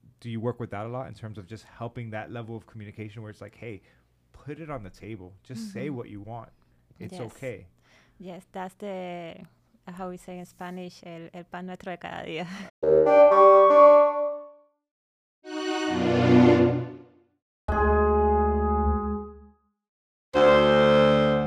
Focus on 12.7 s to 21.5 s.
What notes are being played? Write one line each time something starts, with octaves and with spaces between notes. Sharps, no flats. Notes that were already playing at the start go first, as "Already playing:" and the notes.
D#2
D4 G5
G3 C#6
D4
D#4 F#4 F#6
F#2 B2 B3 D4 F4
D2 G#3 G#4
D2 C5